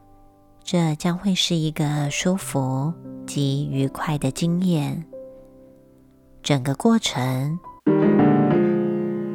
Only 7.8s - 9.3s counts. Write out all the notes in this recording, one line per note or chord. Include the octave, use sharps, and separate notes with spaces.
D#3 G3
F3 G#3
A#2 D3
F3 G#3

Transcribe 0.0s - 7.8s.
这将会是一个舒服及愉快的经验。整个过程